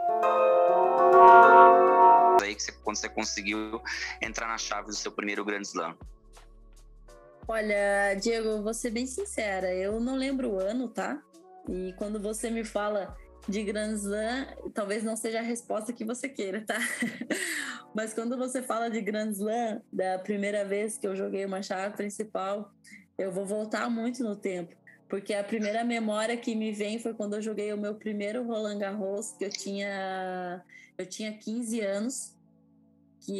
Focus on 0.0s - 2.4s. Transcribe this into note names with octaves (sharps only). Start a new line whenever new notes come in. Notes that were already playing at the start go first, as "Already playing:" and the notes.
Already playing: F4 F5
A3
A3 C5 D#5
A3
F4
F#3
C4
F4 F#4
A#3 F#4 A#4
A#3 F#4 A#4
C#4 A4 C5
C#4
F#3
D#4
F#3
A#3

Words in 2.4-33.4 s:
aí que você, quando você conseguiu entrar na chave do seu primeiro Grand Slam? Olha, Diego, vou ser bem sincera, eu não lembro o ano, tá? E quando você me fala de Grand Slam, talvez não seja a resposta que você queira, tá? Mas quando você fala de Grand Slam, da primeira vez que eu joguei uma chave principal, eu vou voltar muito no tempo. Porque a primeira memória que me vem foi quando eu joguei o meu primeiro Roland Garros, que eu tinha, eu tinha 15 anos, que